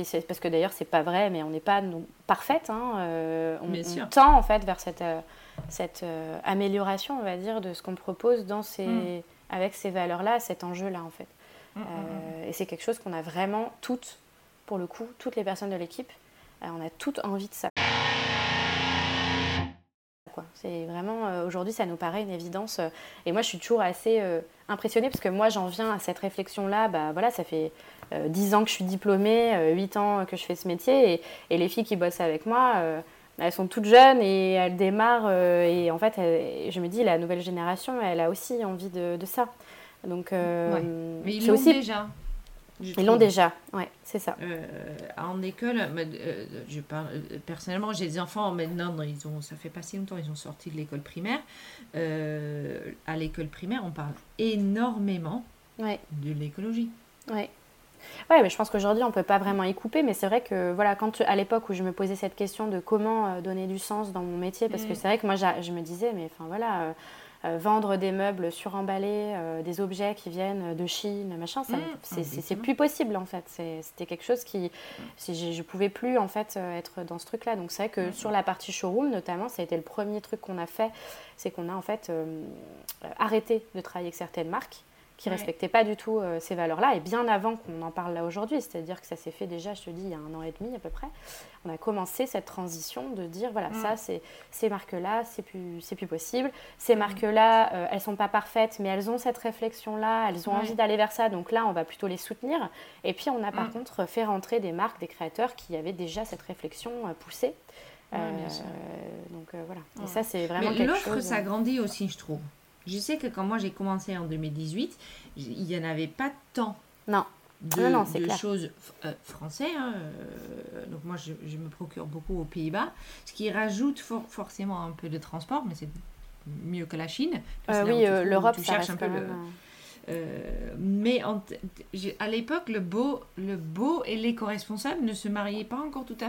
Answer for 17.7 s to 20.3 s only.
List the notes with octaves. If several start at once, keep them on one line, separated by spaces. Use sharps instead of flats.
F2 A#2